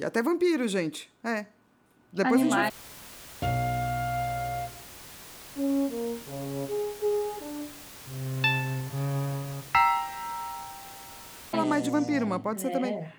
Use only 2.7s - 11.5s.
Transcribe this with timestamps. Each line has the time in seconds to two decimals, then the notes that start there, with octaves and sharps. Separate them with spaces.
3.42 B1 F5
5.55 C#4
5.89 A#3
6.28 C#3
6.67 G#4
7.01 G#4
7.41 D4
8.08 C3
8.44 A5
8.91 C#3
9.75 G5 A#5 E6 B6 C7 E7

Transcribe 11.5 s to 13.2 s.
falar mais de vampiro, mas pode ser É. também.